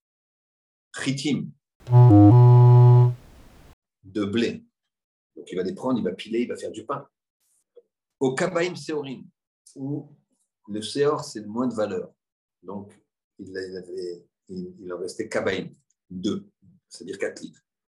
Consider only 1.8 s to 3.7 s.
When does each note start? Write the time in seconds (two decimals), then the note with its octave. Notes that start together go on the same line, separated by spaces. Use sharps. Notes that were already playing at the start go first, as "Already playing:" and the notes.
1.89 B2
2.10 G#2
2.31 B2